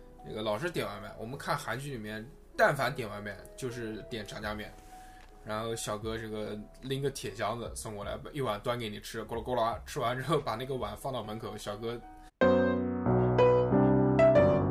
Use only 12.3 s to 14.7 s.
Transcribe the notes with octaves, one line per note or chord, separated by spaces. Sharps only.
F#2 F#3 B3 C5
B1 B2 F#3
B4
C2 C3 G3 D4
E5
G1 F#2 F#3 D5